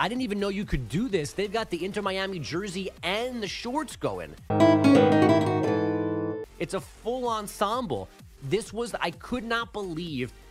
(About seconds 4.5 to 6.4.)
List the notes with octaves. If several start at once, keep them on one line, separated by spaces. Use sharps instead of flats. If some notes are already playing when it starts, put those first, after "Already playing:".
Already playing: G#2 D#3
E4
C#4
G#2 D#3 B3
D#4
F#4
E4
E4
F#4
G#2 E3 A4